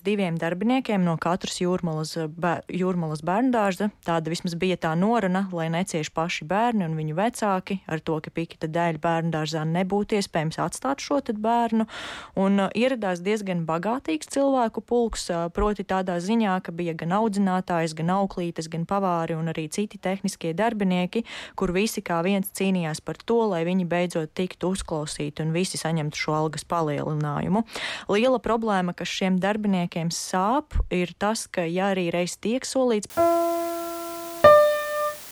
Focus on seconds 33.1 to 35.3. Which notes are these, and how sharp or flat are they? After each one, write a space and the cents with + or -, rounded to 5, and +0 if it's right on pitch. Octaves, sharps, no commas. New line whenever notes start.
E4 +45
D5 +25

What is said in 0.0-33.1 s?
diviem darbiniekiem no katras jūrmalas, bēr, jūrmalas bērndārza. Tāda vismaz bija tā noruna, lai necieš paši bērni un viņu vecāki ar to, ka pikita dēļ bērndārzā nebūtu iespējams atstāt šo bērnu. Un uh, ieradās diezgan bagātīgs cilvēku pulks, uh, proti tādā ziņā, ka bija gan audzinātājs, gan auklītes, gan pavāri un arī citi tehniskie darbinieki, kur visi kā viens cīnījās par to, lai viņi beidzot tiktu uzklausīti un visi saņemtu šo algas palielinājumu. Liela problēma, kas šiem darbiniekiem sāp, ir tas, ka ja arī reiz tiek solīts